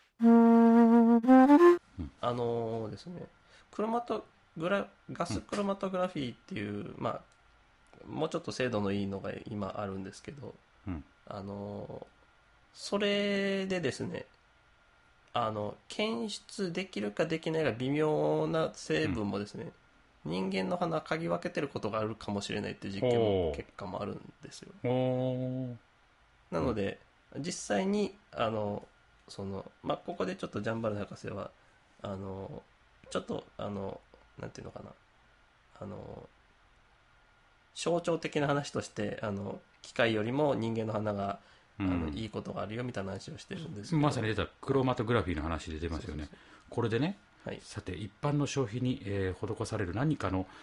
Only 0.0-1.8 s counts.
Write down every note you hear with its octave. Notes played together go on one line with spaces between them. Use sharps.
A#3
A#3
C4
D4
F4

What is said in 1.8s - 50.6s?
うんあのーですね、クロマトグラ、ガスクロマトグラフィーっていう、まあ、もうちょっと精度のいいのが今あるんですけど、うん。あのーそれでですね、あの、検出できるかできないが微妙な成分もですね、人間の鼻嗅ぎ分けてることがあるかもしれないっていう実験も結果もあるんですよ。なので、実際に、あの、その、まあ、ここでちょっとジャンバル博士は、あの、ちょっと、あの、なんていうのかな、あの、象徴的な話として、あの、機械よりも人間の鼻が、あの、うんいいことがあるよみたいな話をしてるんです。まさに出たクロマトグラフィーの話で出ますよね。これでね、はい。さて、一般の消費に、えー施される何かの